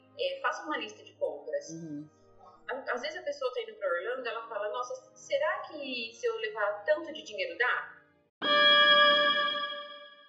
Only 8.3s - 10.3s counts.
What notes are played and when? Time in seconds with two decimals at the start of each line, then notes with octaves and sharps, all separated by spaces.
8.43 D5 G#6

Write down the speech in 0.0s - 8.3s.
é faça uma lista de compras. Uhum. Às vezes a pessoa tá indo pra Orlando ela fala, nossa, será que se eu levar tanto de dinheiro dá?